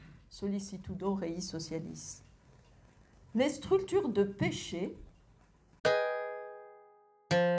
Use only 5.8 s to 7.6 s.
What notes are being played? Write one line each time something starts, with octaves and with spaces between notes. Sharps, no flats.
G#4 B4 D#5 G5
F3